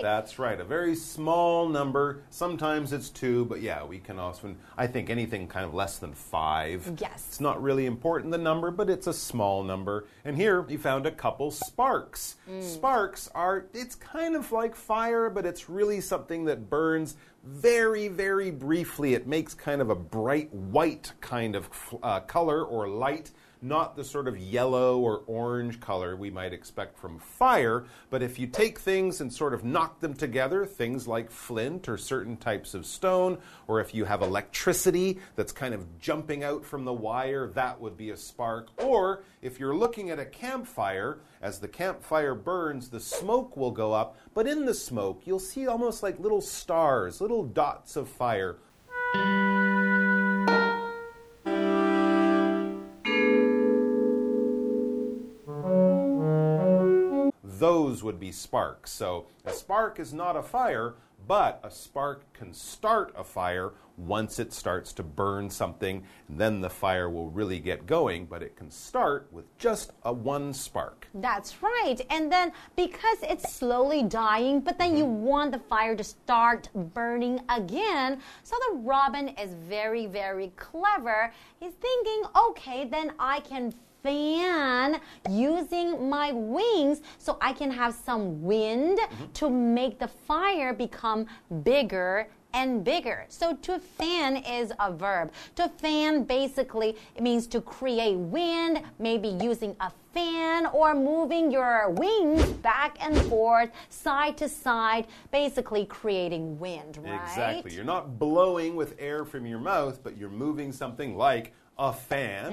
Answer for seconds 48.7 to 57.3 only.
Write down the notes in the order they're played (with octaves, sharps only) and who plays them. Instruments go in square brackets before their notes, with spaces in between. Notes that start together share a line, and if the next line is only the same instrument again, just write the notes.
[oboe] B4
[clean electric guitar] G3
[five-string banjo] A#4
[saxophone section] G3 D4 E4
[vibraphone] A3 B3 D4 G#4 A4 B4
[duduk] D3
F#3
C#4
D#3
F#3
F#4
C#4